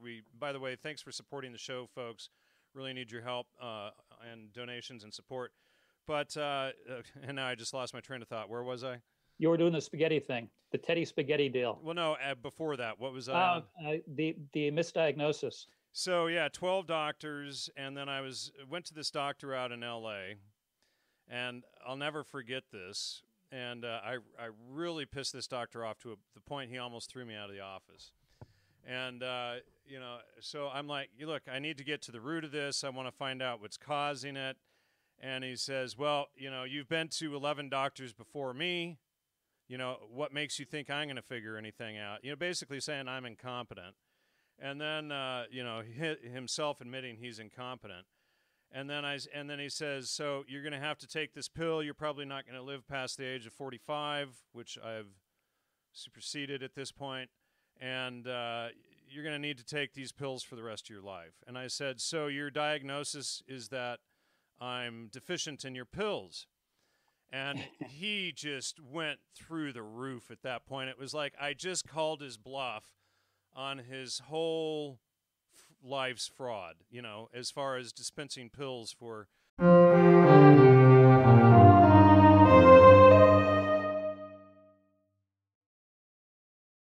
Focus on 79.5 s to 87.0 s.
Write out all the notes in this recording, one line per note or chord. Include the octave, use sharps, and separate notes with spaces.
F3
F3 G4
D3 G4
C3 G4
G4
A#2
G2 F4
D#4
F2 C5
G2
D#5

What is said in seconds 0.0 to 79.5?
We, by the way, thanks for supporting the show, folks. Really need your help and donations and support. But uh, and now I just lost my train of thought. Where was I? You were doing the spaghetti thing, the Teddy spaghetti deal. Well, no, uh, before that, what was uh, uh, uh, the the misdiagnosis? So yeah, twelve doctors, and then I was went to this doctor out in L.A. And I'll never forget this. And uh, I I really pissed this doctor off to a, the point he almost threw me out of the office. And uh, you know, so I'm like, you look, I need to get to the root of this. I want to find out what's causing it and he says, "Well, you know, you've been to 11 doctors before me. You know, what makes you think I'm going to figure anything out?" You know, basically saying I'm incompetent. And then, uh, you know, himself admitting he's incompetent. And then I and then he says, "So you're going to have to take this pill. You're probably not going to live past the age of 45, which I've superseded at this point, and uh, you're going to need to take these pills for the rest of your life." And I said, "So your diagnosis is that I'm deficient in your pills. And he just went through the roof at that point. It was like I just called his bluff on his whole f- life's fraud, you know, as far as dispensing pills for,